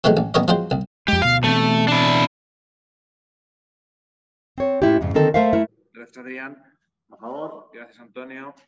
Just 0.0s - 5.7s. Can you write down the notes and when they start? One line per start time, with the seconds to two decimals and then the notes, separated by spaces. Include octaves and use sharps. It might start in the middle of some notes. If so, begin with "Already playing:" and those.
0.04 C3 D#3 E3 F#3 G#3 A3
0.17 A1
0.34 A1 B3 A#4 C#5 D#5
0.48 F3 F#3 G#3 C4 C5
0.71 C2
1.08 F2 G#3 G4
1.22 D2 B2 F5
1.44 B2 E3 A3 C4
1.88 D4 E4
4.58 C4 C#5
4.82 A2 A3 C#4 E4 F4 G4
5.01 F2 G#2 C#3
5.14 D3 D#3 C4 D#4 A4 A#4
5.34 A3 A#4 C5 E5 F5
5.53 A3 E4 A#4